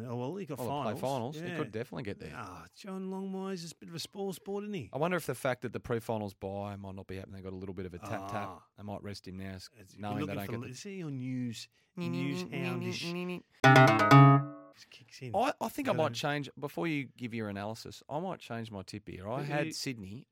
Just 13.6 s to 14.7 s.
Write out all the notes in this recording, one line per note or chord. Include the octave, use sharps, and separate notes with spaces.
C3
C3
A2
G#2
C#3